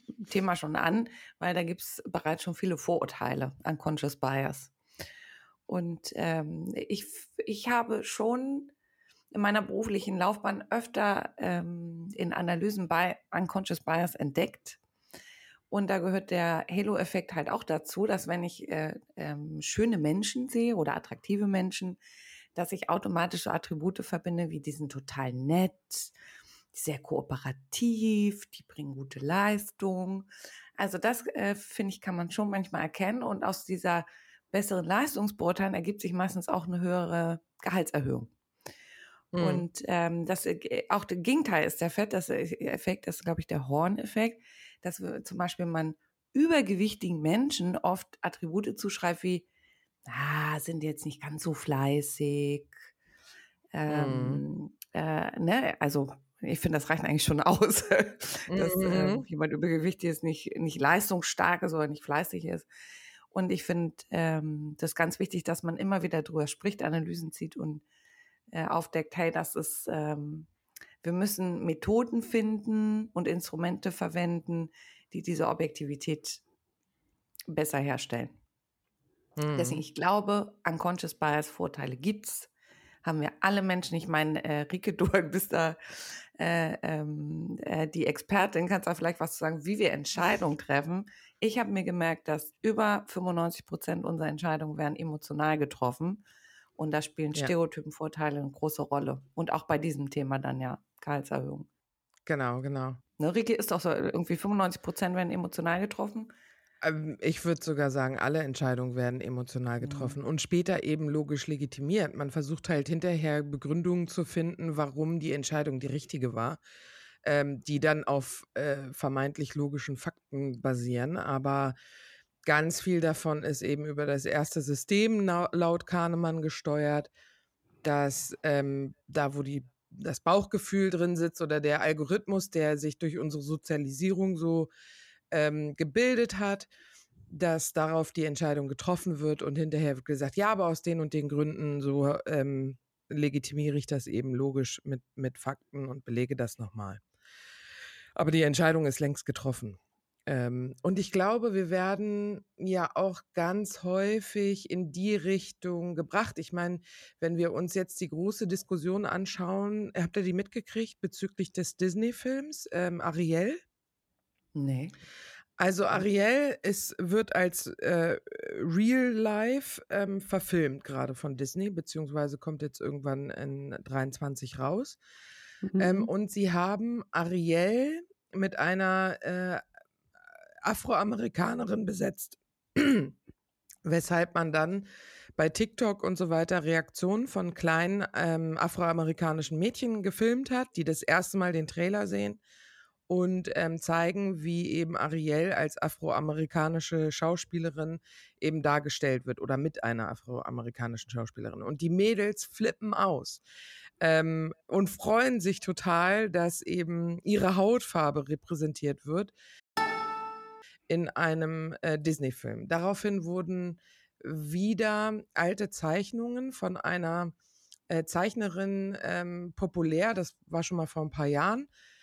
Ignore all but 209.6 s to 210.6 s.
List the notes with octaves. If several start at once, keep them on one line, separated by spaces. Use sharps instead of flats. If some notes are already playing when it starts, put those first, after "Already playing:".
A4